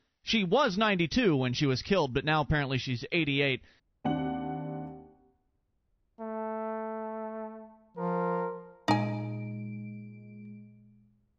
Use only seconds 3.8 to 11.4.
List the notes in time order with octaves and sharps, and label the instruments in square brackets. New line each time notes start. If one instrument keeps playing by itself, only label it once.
[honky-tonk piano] D#2 C4 D4 F#5 F#7
[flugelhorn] A3
[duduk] F3 [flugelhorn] A#4
[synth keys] A#2 G#3 D7 [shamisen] D#4 G#5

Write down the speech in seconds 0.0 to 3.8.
She was 92 when she was killed, but now apparently she's 88.